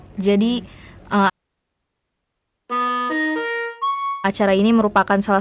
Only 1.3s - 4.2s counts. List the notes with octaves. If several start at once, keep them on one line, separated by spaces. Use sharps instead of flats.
B3
D#4
A#4
C#6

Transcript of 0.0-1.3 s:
Jadi eh,